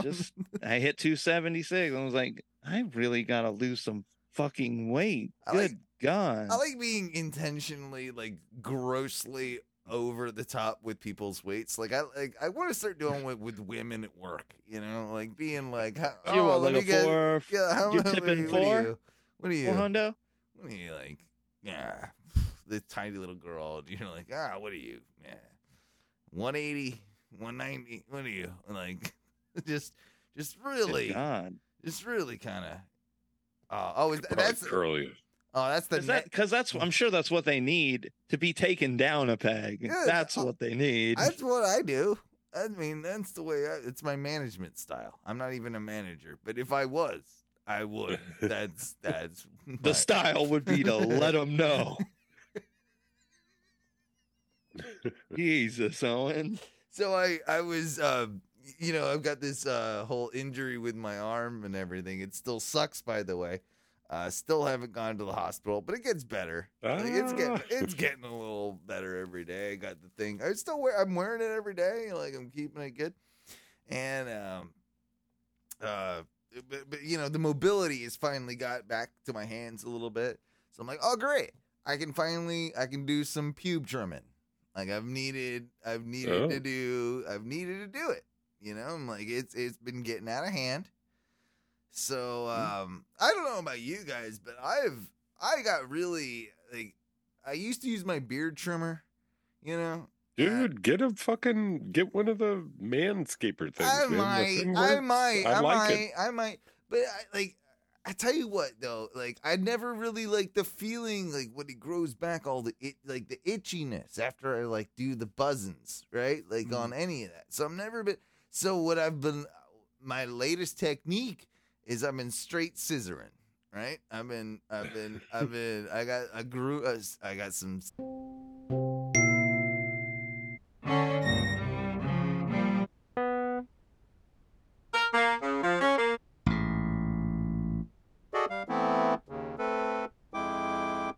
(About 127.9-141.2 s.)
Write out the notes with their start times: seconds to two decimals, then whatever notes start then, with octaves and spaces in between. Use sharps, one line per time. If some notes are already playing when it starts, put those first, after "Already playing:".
127.99 C4
128.70 C3 C4
129.15 A#2 E4 E5 C7
130.85 D3 C#4
131.24 C#2 G2 A#2 A#6
131.55 C2 G3
132.01 C#3 F3
132.47 A#2 F3 G3
133.17 B3
134.94 A#4
135.14 A#3
135.42 C#3
135.63 F3
135.81 C#4
135.98 A#3
136.46 A1 G#2
138.34 F#4 G#4 A4 D5 D#5
138.50 G3 F5
138.69 E3 A3 B3 C4 E4
139.29 D#2 C#3
139.58 A3 C4 A4 B4
140.34 F2 G#3 E4 G5 D6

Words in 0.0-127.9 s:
just I hit 276. I was like, I really gotta lose some fucking weight. I Good like- God. I like being intentionally like grossly over the top with people's weights. Like I like I want to start doing with with women at work. You know, like being like, how, You oh, what, let me get- four- yeah, how, you're tipping you- four? What are you? What are you? Four hundo? What are you like? Yeah, the tiny little girl. You're like, ah, what are you? Yeah, 180, 190. What are you like? Just, just really, Good God. just really kind of. Uh, oh, is that, that's curly. oh, that's the Is that because that's I'm sure that's what they need to be taken down a peg. Yeah, that's what they need. That's what I do. I mean, that's the way I, it's my management style. I'm not even a manager, but if I was, I would. That's that's the my- style would be to let them know. Jesus, Owen. So I I was uh you know, I've got this uh whole injury with my arm and everything. It still sucks by the way. Uh still haven't gone to the hospital, but it gets better. Like, it's getting Ah. it's getting a little better every day. I got the thing. I still wear I'm wearing it every day, like I'm keeping it good. And um uh but, but you know, the mobility has finally got back to my hands a little bit. So I'm like, "Oh great. I can finally I can do some pube trimming." Like I've needed, I've needed Oh. to do, I've needed to do it. You know, I'm like it's it's been getting out of hand. So um, I don't know about you guys, but I've I got really like I used to use my beard trimmer. You know, Dude, get a fucking get one of the manscaper things. I man. Might, I might, I, I like might, it. I might. But I, like, I tell you what though, like I never really like the feeling like when it grows back all the it like the itchiness after I like do the buzzins, right? Like Mm-hmm. on any of that. So I'm never been. So what I've been, my latest technique is I've been straight scissoring. Right, I've been, I've been, I've been, I got a grew, uh, I got some